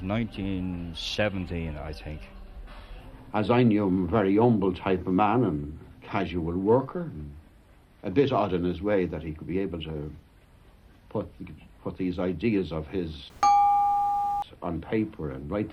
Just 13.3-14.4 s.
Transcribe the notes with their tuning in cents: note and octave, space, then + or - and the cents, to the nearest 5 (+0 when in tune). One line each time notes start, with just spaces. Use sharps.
G#5 -35 D6 +20